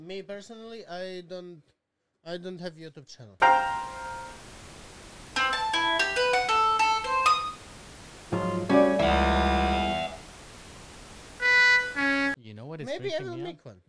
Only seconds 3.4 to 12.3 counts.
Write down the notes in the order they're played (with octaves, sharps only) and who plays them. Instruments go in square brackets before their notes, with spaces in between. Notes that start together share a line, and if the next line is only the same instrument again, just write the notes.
[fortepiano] C5 F5 G5 A#5
[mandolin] C4
A5
E4
G4
B4
F#5
A4
A4
C5
D#6
[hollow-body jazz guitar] G#2 F3 F#3 [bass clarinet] F4
[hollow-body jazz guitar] G3 A3 D5 [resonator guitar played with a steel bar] C#4 [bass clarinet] F#4
[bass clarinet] C#2 [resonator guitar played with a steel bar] E3 [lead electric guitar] E5 F#5
[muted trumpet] B4
C#4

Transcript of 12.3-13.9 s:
You know what is Maybe I will me out? make one.